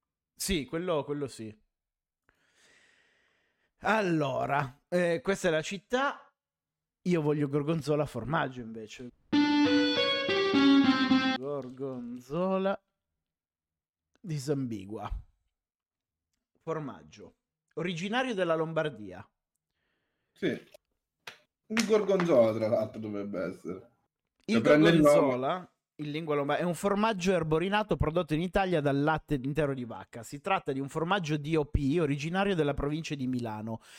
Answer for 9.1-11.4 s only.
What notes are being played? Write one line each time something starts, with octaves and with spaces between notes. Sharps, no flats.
D4
B4
C#5
G4
C#4
C4
C4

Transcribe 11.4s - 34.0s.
Gorgonzola disambigua. Formaggio. Originario della Lombardia. Sì. Il Gorgonzola, tra l'altro, dovrebbe essere. Il Cioè, gorgonzola, in lingua lombarda, è un formaggio erborinato prodotto in Italia dal latte intero di vacca. Si tratta di un formaggio DOP originario della provincia di Milano.